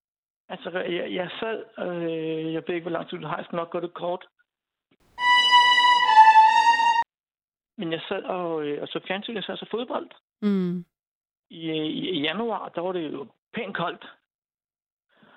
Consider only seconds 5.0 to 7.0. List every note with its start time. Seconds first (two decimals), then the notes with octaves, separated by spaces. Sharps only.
5.23 B5
6.07 A5
6.48 A#5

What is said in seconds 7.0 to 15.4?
Men jeg sad og, øh, og så fjernsyn, jeg sad så fodbold. Mm. I, i, I januar, der var det jo pænt koldt.